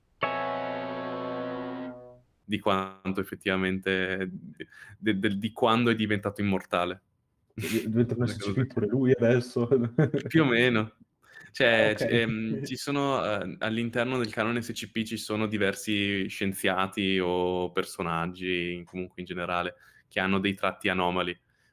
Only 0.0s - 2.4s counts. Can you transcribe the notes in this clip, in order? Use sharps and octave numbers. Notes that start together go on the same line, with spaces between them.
B2 C4 A4 C#5 E5 G#5